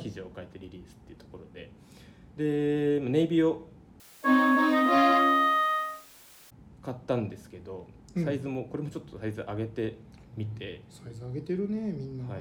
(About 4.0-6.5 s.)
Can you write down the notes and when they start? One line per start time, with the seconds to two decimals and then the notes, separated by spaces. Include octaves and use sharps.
4.25 C4 D#4 C#5
4.56 C4 D#4
4.73 D#5
4.88 C#4 F4